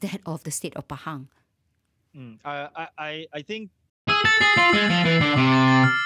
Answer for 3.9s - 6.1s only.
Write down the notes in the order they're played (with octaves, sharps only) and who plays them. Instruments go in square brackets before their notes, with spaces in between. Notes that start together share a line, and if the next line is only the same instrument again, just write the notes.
[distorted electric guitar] G#4 [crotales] E6
[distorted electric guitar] A4 [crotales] A6
[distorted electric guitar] G#4 [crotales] C7
[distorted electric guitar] F4 [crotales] C7
[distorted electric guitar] G#3 [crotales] E6
[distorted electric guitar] F3 [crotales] A6
[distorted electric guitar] E3 [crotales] A6
[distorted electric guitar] D3 [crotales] C7
[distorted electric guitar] C3 [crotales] D6
[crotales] A6
A6
F6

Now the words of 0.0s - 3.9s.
that of the state of Pahang. Mm, uh, I, I think